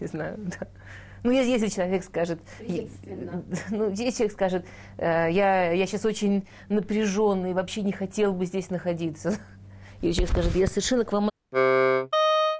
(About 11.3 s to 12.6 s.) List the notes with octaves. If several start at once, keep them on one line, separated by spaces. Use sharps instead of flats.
C3
D#5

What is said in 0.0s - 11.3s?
не знаю, да. Ну, если человек скажет, ну, если человек скажет, «Э, я, я сейчас очень напряженный, вообще не хотел бы здесь находиться. Или человек скажет, я совершенно к вам